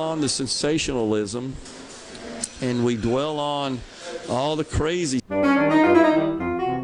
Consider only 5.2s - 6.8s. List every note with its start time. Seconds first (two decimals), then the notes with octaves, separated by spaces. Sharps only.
5.28 G2 D4
5.42 C#4
5.56 D#3 G3 D4
5.70 D#4
5.84 G2 F4
5.94 E4
6.04 D#4
6.12 D#3 G3 E4
6.39 F2 F4
6.57 F#4
6.67 C3 E3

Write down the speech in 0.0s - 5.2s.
on the sensationalism and we dwell on all the crazy